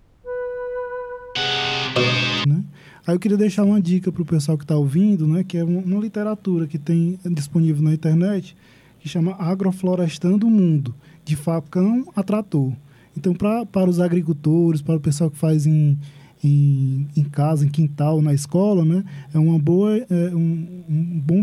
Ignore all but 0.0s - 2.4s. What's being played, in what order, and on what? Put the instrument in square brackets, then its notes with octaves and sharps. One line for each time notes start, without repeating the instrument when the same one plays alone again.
[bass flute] B4
[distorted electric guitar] C3 F#5 [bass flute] G#4
[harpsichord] B2 [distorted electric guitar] G#3 C5 [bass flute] D4